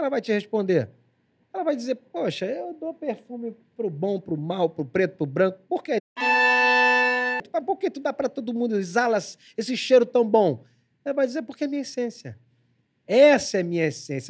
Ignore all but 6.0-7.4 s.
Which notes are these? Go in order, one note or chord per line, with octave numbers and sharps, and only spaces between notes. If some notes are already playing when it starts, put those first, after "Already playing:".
B3 A5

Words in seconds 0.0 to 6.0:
ela vai te responder? Ela vai dizer, poxa, eu dou perfume pro bom, pro mal, pro preto, pro branco. Por quê?